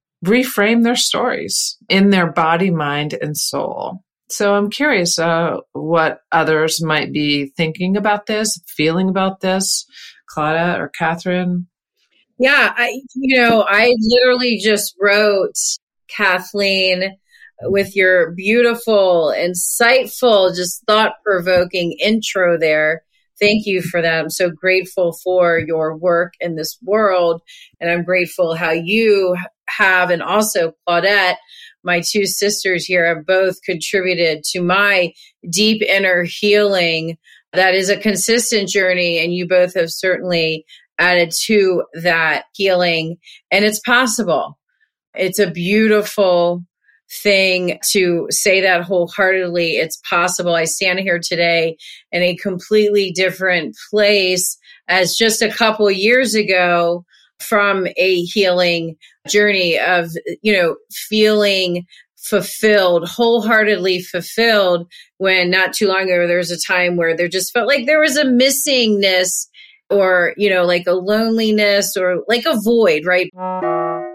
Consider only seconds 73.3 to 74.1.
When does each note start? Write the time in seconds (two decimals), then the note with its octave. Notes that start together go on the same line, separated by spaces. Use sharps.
73.36 F#3
73.62 E3 F4 D#5 F#5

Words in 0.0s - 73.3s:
reframe their stories in their body, mind, and soul. So I'm curious uh, what others might be thinking about this, feeling about this, Claudia or Catherine. Yeah, I you know I literally just wrote Kathleen with your beautiful, insightful, just thought provoking intro there. Thank you for that. I'm so grateful for your work in this world. And I'm grateful how you have, and also Claudette, my two sisters here, have both contributed to my deep inner healing. That is a consistent journey, and you both have certainly added to that healing. And it's possible. It's a beautiful thing to say that wholeheartedly. It's possible. I stand here today in a completely different place as just a couple years ago from a healing journey of, you know, feeling fulfilled, wholeheartedly fulfilled when not too long ago there was a time where there just felt like there was a missingness or, you know, like a loneliness or like a void, right?